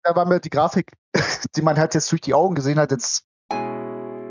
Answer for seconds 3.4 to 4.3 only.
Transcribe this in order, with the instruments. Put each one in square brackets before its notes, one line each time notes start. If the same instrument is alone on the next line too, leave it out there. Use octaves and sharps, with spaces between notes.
[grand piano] B2 G#3 C#4 E4 [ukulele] G#5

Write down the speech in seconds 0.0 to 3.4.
da war mir die Grafik, die man halt jetzt durch die Augen gesehen hat, jetzt